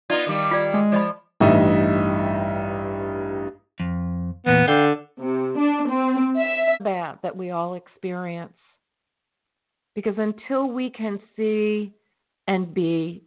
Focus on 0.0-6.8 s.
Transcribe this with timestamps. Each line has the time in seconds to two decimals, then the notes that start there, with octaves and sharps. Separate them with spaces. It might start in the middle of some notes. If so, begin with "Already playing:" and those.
0.10 B3 D#4 F4 D5
0.27 D#3 G3
0.51 F4 D5
0.74 G#3
0.92 F3 D5 D#5 B5
1.40 A1 G2 D#4 E5
3.80 F2
4.46 E2 A#2 E3 B3
4.68 D3 F5 G5
5.22 C3
5.58 D4
5.88 C4
6.39 E5